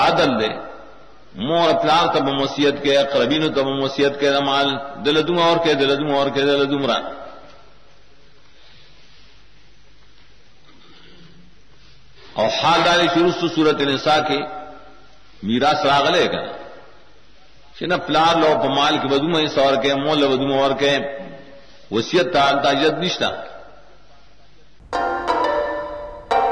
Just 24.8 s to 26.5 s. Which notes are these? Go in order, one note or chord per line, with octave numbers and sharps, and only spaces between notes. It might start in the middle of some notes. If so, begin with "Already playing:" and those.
C4 F4
D#3 E4 B5
D5
A#3 C4 G5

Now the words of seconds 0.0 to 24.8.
عدل دی. مور پلار ته وصیت کې، اقربینو ته وصیت کې مال. دلدوم اور کې دلدوم اور کې دلدوم را اور حال داری شروع سے صورت نسا کے میرا سراغلے کا چنا پلار لو پمال کے بدو میں سور کے مول بدو اور کے وسیعت تال تاجت نشتا